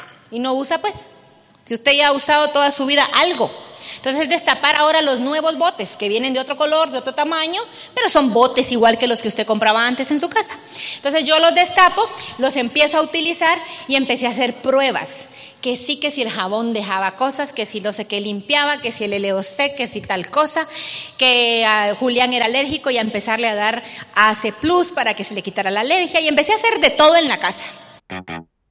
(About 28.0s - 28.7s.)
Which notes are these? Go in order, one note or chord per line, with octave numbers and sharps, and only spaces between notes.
F#2
E2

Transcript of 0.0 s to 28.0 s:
Y no usa, pues. Que usted ya ha usado toda su vida algo. Entonces es destapar ahora los nuevos botes que vienen de otro color, de otro tamaño, pero son botes igual que los que usted compraba antes en su casa. Entonces yo los destapo, los empiezo a utilizar y empecé a hacer pruebas que sí, que si el jabón dejaba cosas, que si no sé qué limpiaba, que si el LOC, que si tal cosa, que a Julián era alérgico y a empezarle a dar AC Plus para que se le quitara la alergia y empecé a hacer de todo en la casa.